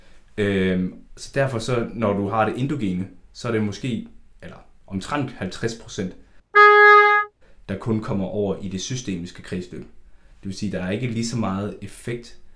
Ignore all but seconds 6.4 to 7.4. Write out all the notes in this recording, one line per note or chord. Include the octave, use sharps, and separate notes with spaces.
G#4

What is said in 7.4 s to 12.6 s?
der kun kommer over i det systemiske kredsløb. Det vil sige, der er ikke lige så meget effekt